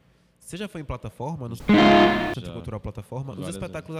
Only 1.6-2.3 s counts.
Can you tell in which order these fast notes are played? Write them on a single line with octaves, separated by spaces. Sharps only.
G#3 D#4 F4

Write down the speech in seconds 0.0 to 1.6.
Você já foi em plataforma, no já.